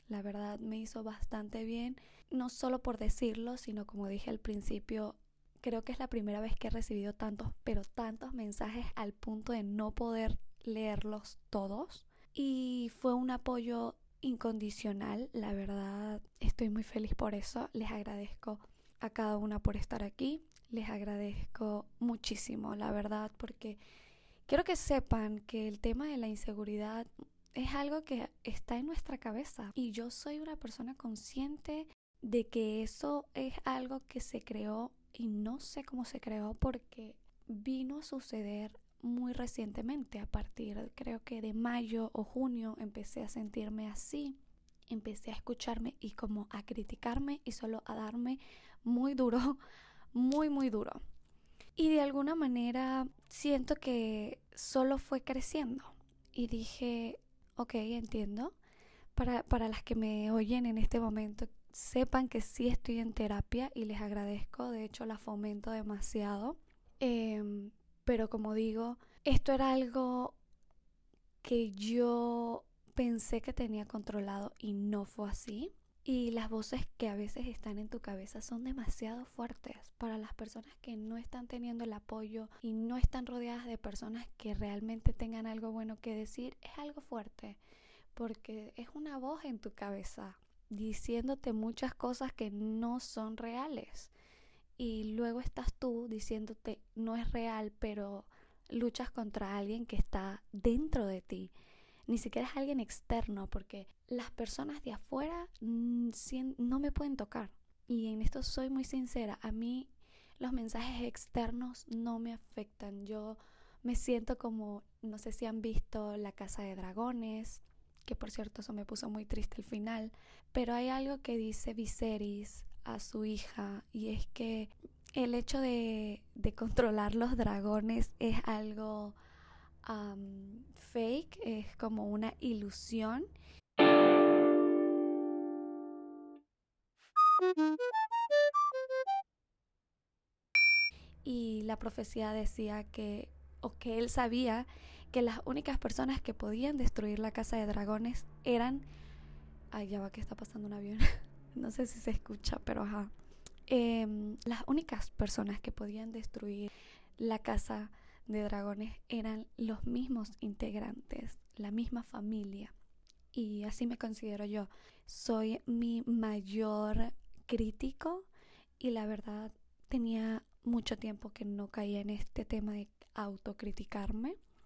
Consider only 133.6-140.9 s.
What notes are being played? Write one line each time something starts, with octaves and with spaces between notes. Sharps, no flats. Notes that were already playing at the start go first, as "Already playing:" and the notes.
D4 F4 G4 A4 D5
D#6
F#4
D#4
B4
A5
A#5
D5
D6
C5
C5
G5
D7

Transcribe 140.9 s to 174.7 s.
y la profecía decía que, o que él sabía que las únicas personas que podían destruir la casa de dragones eran... Ay, ya va que está pasando un avión. no sé si se escucha, pero ajá. Em, las únicas personas que podían destruir la casa de dragones eran los mismos integrantes, la misma familia y así me considero yo. Soy mi mayor crítico y la verdad tenía mucho tiempo que no caía en este tema de autocriticarme